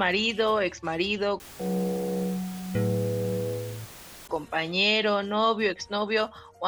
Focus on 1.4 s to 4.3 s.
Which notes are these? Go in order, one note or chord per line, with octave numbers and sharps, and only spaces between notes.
C#2 F#3
E2 A2